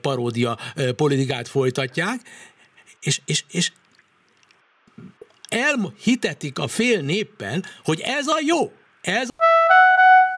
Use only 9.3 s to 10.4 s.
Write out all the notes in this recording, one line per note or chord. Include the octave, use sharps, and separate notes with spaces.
E5
F#5
F#5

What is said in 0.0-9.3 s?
paródia e, politikát folytatják, és, és, és elhitetik a fél néppel, hogy ez a jó. Ez